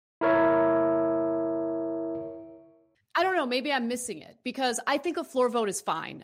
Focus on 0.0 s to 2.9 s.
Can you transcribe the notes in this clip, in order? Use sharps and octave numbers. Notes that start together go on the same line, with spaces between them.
E4 A#4 C#5 E5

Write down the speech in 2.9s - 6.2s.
I don't know, maybe I'm missing it because I think a floor vote is fine